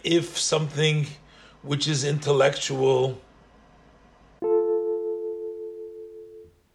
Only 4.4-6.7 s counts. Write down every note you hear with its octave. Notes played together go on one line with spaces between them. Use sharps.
F4 A4